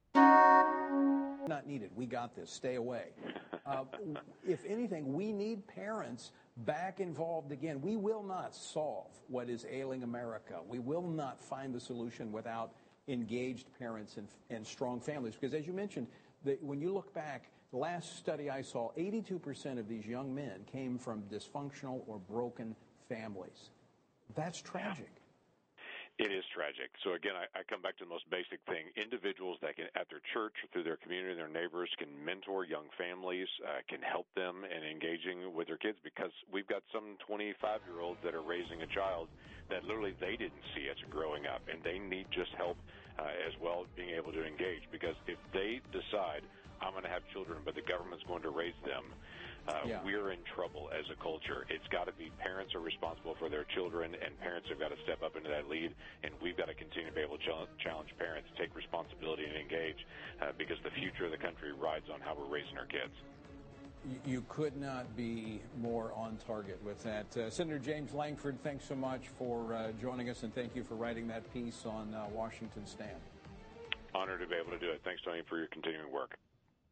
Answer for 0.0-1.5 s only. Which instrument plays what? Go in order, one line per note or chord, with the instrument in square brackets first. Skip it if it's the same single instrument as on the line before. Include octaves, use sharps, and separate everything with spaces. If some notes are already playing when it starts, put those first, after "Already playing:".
[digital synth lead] C#4 [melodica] D#4 F#4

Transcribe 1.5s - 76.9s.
not needed. We got this. Stay away. Uh, if anything, we need parents back involved again. We will not solve what is ailing America. We will not find the solution without engaged parents and, and strong families. Because as you mentioned, the, when you look back, last study I saw, 82% of these young men came from dysfunctional or broken families. That's tragic. It is tragic. So again, I, I, come back to the most basic thing: individuals that can, at their church or through their community, their neighbors, can mentor young families, uh, can help them in engaging with their kids. Because we've got some 25-year-olds that are raising a child that literally they didn't see as growing up, and they need just help uh, as well as being able to engage. Because if they decide I'm going to have children, but the government's going to raise them. Uh, yeah. We're in trouble as a culture. It's got to be parents are responsible for their children, and parents have got to step up into that lead. And we've got to continue to be able to challenge parents, take responsibility, and engage, uh, because the future of the country rides on how we're raising our kids. You could not be more on target with that. Uh, Senator James Lankford, thanks so much for uh, joining us, and thank you for writing that piece on uh, Washington Stand. Honored to be able to do it. Thanks, Tony, for your continuing work.